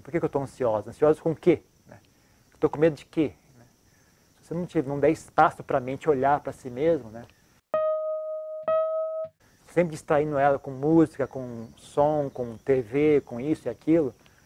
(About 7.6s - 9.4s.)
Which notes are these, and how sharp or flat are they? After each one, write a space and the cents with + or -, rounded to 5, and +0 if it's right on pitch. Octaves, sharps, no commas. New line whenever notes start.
D#5 +10
D#5 +45